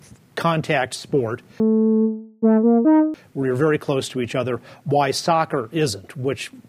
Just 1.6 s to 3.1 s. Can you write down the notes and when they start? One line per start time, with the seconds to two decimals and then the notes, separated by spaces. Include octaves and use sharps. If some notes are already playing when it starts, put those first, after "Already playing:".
Already playing: A3
2.42 A3
2.63 A#3
2.85 D#4